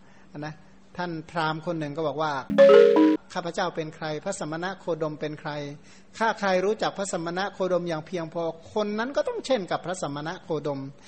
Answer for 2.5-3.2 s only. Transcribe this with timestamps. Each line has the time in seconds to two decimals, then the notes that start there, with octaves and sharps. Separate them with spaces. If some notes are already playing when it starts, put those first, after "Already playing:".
Already playing: F3 G#3 C#4
2.58 C#5
2.69 G#4
2.74 A#4
2.96 D#4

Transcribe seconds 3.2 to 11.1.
ข้าพเจ้าเป็นใคร พระสมณะโคดมเป็นใครข้าใครรู้จักพระสมณะโคดมอย่างเพียงพอคนนั้นก็ต้องเช่นกับพระสมณะโคดม